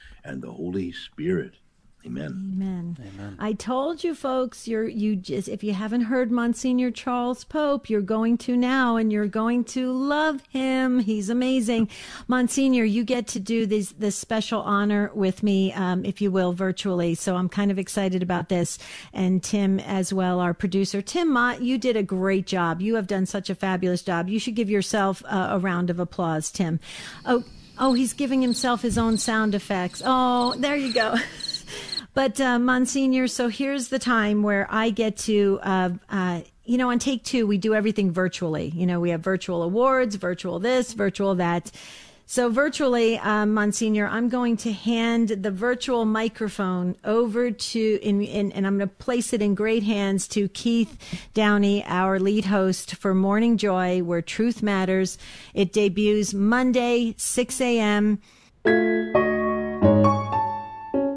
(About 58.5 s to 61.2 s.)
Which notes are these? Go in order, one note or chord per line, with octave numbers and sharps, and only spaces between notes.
A3 F4 G#6 B6
D2 D#5 C#6
G#2 G#3 D#4 C#5
G#5 C#6
A5
C#4